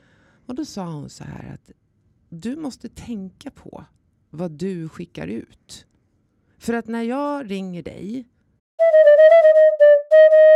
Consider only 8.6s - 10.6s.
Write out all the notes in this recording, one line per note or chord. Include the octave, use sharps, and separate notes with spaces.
E5
D#5
D5
D#5
E5
D#5
D#5
D5
D#5
D#5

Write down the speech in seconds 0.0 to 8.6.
Och då sa hon så här att du måste tänka på vad du skickar ut. För att när jag ringer dig,